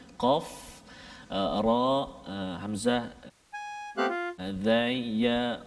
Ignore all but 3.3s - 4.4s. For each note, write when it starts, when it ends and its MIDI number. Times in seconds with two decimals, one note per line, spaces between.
3.54 3.90 80
3.97 4.06 57
3.97 4.06 59
3.97 4.06 60
3.97 4.06 67
3.97 4.06 77
3.97 4.06 90
4.09 4.29 65